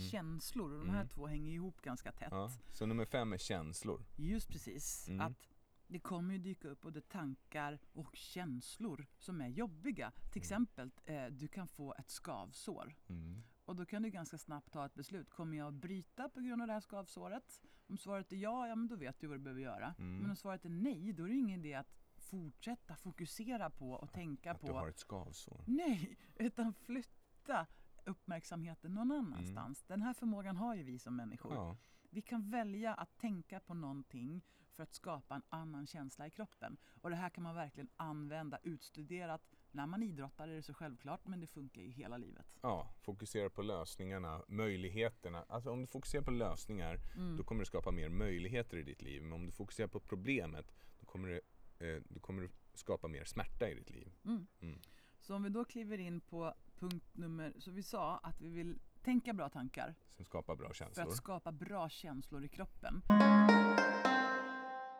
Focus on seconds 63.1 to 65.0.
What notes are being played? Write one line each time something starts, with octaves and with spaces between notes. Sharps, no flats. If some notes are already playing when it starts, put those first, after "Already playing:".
Already playing: G#3 F#4
C#4
A#4
C5
C4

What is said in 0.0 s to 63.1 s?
känslor och de här Mm. två hänger ihop ganska tätt. Ja. Så nummer fem är känslor. Just precis. Mm. Att det kommer ju dyka upp både tankar och känslor som är jobbiga. Till Mm. exempel, eh, du kan få ett skavsår. Mm. Och då kan du ganska snabbt ta ett beslut. Kommer jag att bryta på grund av det här skavsåret? Om svaret är ja, ja men då vet du vad du behöver göra. Mm. Men om svaret är nej, då är det ingen idé att fortsätta fokusera på och tänka Att på du har ett skavsår. Nej, utan flytta uppmärksamheten någon annanstans. Den här förmågan har ju vi som människor. Mm. Ja. Vi kan välja att tänka på någonting för att skapa en annan känsla i kroppen. Och det här kan man verkligen använda utstuderat. När man idrottar är det så självklart men det funkar ju hela livet. ja, fokusera på lösningarna, möjligheterna. Alltså om du fokuserar på lösningar Mm. då kommer det skapa mer möjligheter i ditt liv. Men om du fokuserar på problemet då kommer det, eh, då kommer det skapa mer smärta i ditt liv. Mm. Mm. Så om vi då kliver in på punkt nummer, så vi sa att vi vill tänka bra tankar Som skapar bra för känslor. att skapa bra känslor i kroppen.